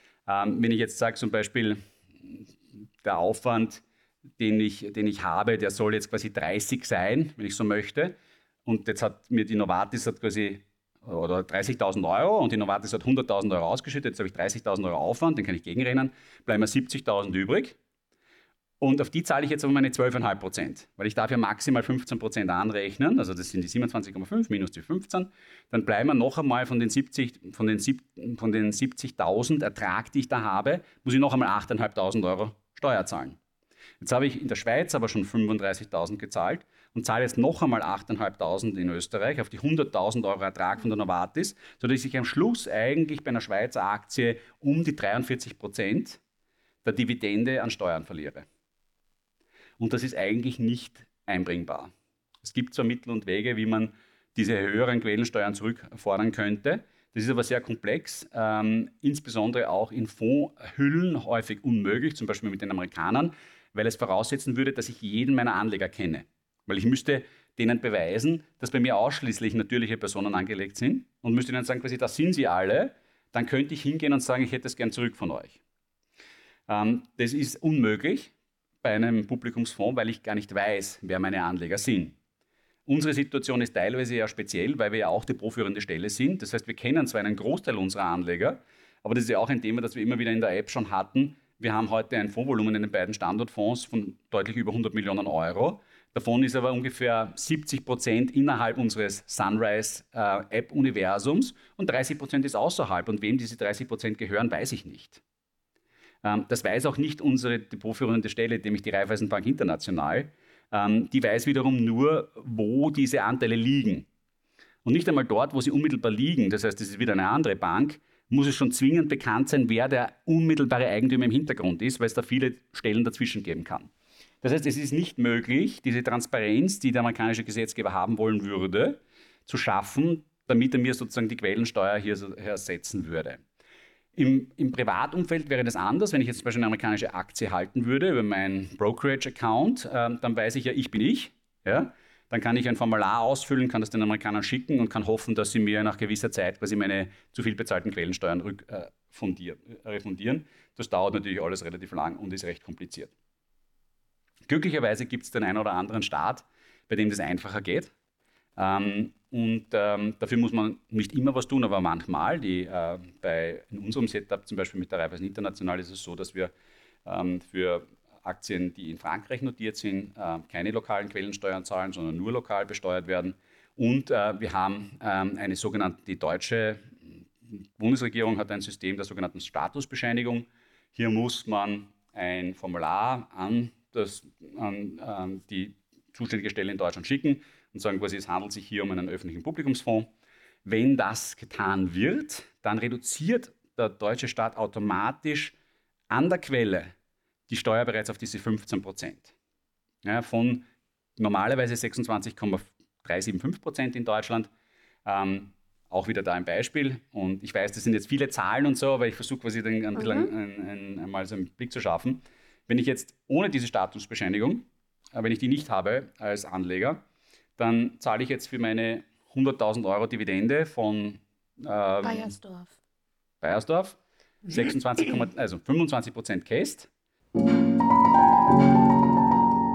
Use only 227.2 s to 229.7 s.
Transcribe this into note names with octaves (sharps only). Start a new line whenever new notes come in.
A2 F3 A#3 C#4
A#5
B5
A#5
G5
G#5
G#5
D#2 C#3 F#3 A#3 G5
G5
A5
A#5
A#5
A5
A#5